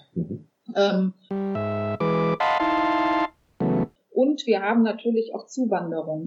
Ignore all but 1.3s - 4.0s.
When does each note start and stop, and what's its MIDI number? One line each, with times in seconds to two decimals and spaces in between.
1.31 1.55 55
1.55 1.95 44
1.55 1.95 76
2.00 2.34 52
2.00 2.34 56
2.00 2.34 71
2.00 2.34 86
2.40 2.58 75
2.40 2.58 77
2.40 2.58 78
2.40 2.58 81
2.40 2.58 83
2.40 2.58 84
2.60 3.25 63
2.60 3.25 64
2.60 3.25 77
2.60 3.25 81
2.60 3.25 84
3.60 3.83 49
3.60 3.83 52
3.60 3.83 54
3.60 3.83 57
3.60 3.83 59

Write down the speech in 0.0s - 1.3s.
Mhm. Ähm,